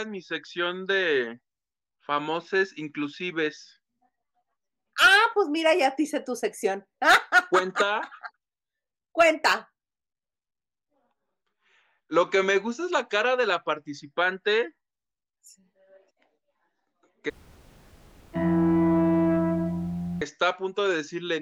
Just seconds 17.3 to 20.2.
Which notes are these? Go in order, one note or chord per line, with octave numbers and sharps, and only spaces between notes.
F2 E4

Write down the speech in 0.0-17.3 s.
en mi sección de famoses inclusives. Ah, pues mira, ya te hice tu sección. ¿Cuenta? Cuenta. Lo que me gusta es la cara de la participante. que